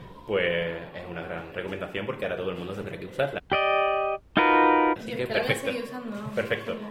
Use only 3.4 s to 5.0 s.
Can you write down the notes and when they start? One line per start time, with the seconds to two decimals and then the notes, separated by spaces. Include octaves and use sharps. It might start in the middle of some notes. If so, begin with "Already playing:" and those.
3.52 G4 D5 D#5
4.37 D#4 F4 F#4 A#4 B4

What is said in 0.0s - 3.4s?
Pues es una gran recomendación porque ahora todo el mundo tendrá que usarla.